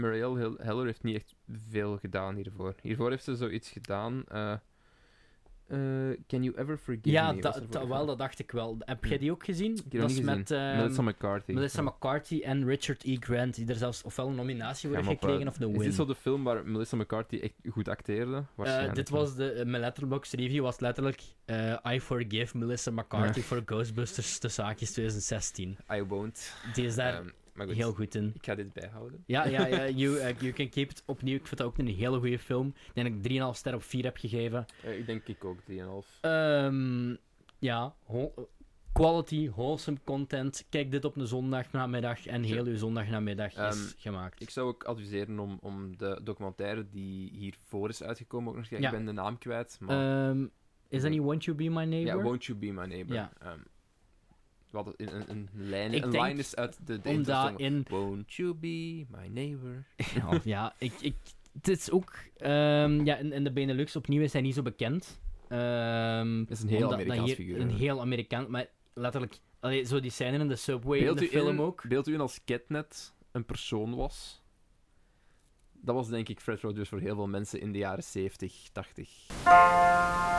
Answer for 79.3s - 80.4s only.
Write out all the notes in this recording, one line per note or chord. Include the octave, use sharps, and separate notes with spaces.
F3 F4